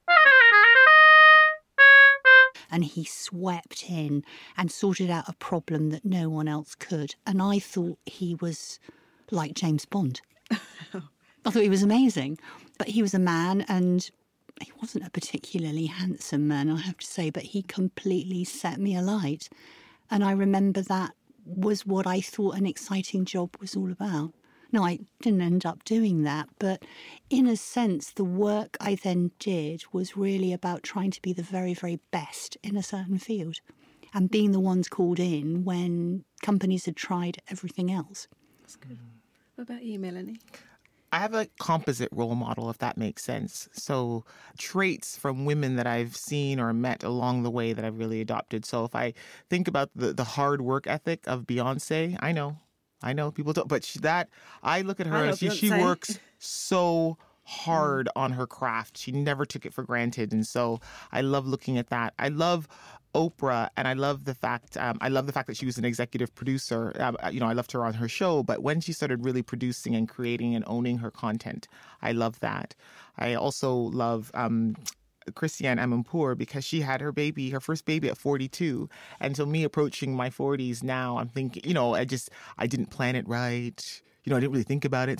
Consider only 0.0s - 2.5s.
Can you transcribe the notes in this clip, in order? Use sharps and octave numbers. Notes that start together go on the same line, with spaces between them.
F5
D#5
C#5
C5
A#4
G#4
A#4
C5
D#5
C#5
C5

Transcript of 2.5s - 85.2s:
and he swept in and sorted out a problem that no one else could. And I thought he was like James Bond. I thought he was amazing. But he was a man, and he wasn't a particularly handsome man, I have to say, but he completely set me alight. And I remember that was what I thought an exciting job was all about. No, I didn't end up doing that, but in a sense, the work I then did was really about trying to be the very, very best in a certain field and being the ones called in when companies had tried everything else. That's good. What about you, Melanie? I have a composite role model, if that makes sense. So, traits from women that I've seen or met along the way that I've really adopted. So, if I think about the, the hard work ethic of Beyonce, I know I know people don't, but she, that I look at her and she, she works so hard on her craft. She never took it for granted, and so I love looking at that. I love Oprah, and I love the fact um, I love the fact that she was an executive producer. Um, uh, you know, I loved her on her show, but when she started really producing and creating and owning her content, I love that. I also love um, Christiane Amanpour because she had her baby, her first baby at 42. And so me approaching my 40s now, I'm thinking, you know, I just, I didn't plan it right. You know, I didn't really think about it.